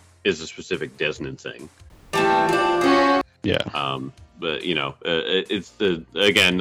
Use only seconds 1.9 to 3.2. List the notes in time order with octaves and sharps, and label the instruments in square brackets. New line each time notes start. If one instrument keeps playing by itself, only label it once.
[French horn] E3 [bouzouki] G3 A3 C4
[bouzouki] C4 D4 [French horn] F4
[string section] C#4 F#4 [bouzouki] G#4 C5